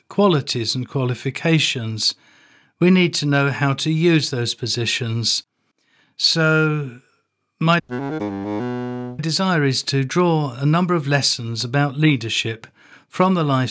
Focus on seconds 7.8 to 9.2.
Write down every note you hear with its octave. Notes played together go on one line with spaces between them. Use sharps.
B2
C#3
D#3
G#2
G2
G#2
B2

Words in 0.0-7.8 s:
qualities and qualifications. We need to know how to use those positions. So, my